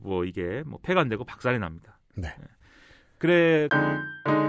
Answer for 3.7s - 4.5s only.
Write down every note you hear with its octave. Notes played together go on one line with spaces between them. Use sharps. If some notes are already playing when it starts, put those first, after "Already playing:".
F2 D3 G#3 D#4 G6
D3 G#3 D#4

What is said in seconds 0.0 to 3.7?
뭐 이게 뭐 폐간되고 박살이 납니다. 네. 그래